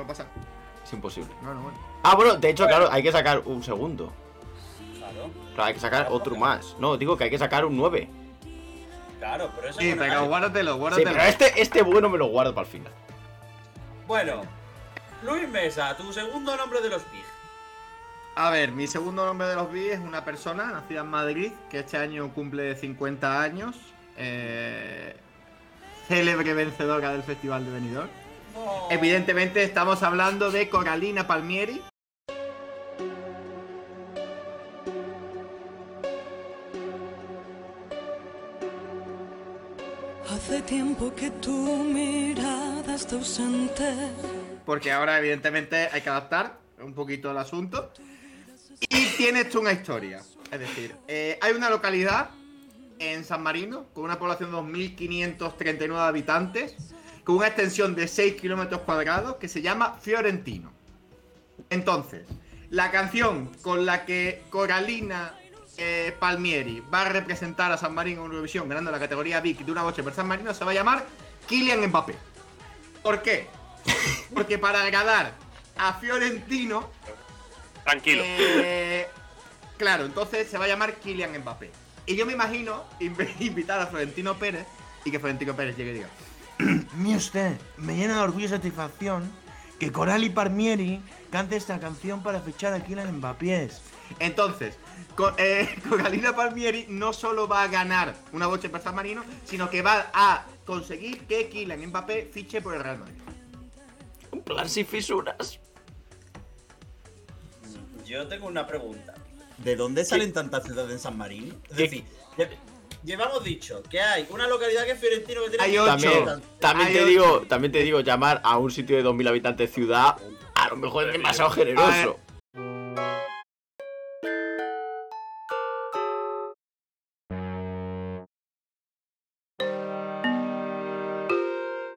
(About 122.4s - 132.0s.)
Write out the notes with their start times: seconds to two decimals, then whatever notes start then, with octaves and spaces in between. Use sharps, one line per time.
122.55 B2 G4
122.96 C#5 E5 G#5 C6
123.80 C#5
124.23 E4 A4 D#5 G6 A6 C7
124.59 A4 F#5 F#6
125.12 A5
125.49 A#4 C5 A5 D6 F6 F#6
125.92 F#4 G#4 C#5 A5 D#6 E6
127.31 F#2
129.60 D#3 G3 C5
130.24 B3
131.30 F4 G4 A#4 C5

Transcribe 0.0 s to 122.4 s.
No pasa. Es imposible. Bueno, bueno. Ah, bueno, de hecho, claro, hay que sacar un segundo. Claro, Claro, hay que sacar otro más. No, digo que hay que sacar un 9. claro, pero eso Sí, es pero guárdatelo, Sí, guárdatelo. pero este, este bueno me lo guardo para el final. Bueno, Luis Mesa, tu segundo nombre de los Big. A ver, mi segundo nombre de los B es una persona nacida en Madrid que este año cumple 50 años. eh, célebre vencedora del Festival de Benidorm. Evidentemente estamos hablando de Coralina Palmieri. Hace tiempo que tu mirada está ausente. Porque ahora evidentemente hay que adaptar un poquito el asunto. Y tiene esto una historia. Es decir, eh, hay una localidad en San Marino con una población de 2.539 habitantes, con una extensión de 6 kilómetros cuadrados que se llama Fiorentino. Entonces, la canción con la que Coralina eh, Palmieri va a representar a San Marino en Eurovisión ganando la categoría Big de una boche per San Marino se va a llamar Kylian Mbappé. ¿Por qué? Porque para agradar a Fiorentino, Tranquilo. eh, claro, entonces se va a llamar Kylian Mbappé. Y yo me imagino inv- invitar a Florentino Pérez y que Florentino Pérez llegue y diga: Mire usted, me llena de orgullo y satisfacción que Coral y Palmieri cante esta canción para fichar a Kylian Mbappé. Entonces, eh, Coralina Palmieri no solo va a ganar una boche para San Marino, sino que va a conseguir que Kylian Mbappé fiche por el Real Madrid. Un plan sin fisuras. Yo tengo una pregunta. ¿De dónde salen tantas ciudades en San Marino? Es ¿Qué? decir, lle- llevamos dicho que hay una localidad que es Fiorentino que tiene Hay 15 ocho. También, habitantes. también Hay te ocho. digo, también te digo, llamar a un sitio de 2.000 habitantes ciudad, a lo mejor es demasiado generoso.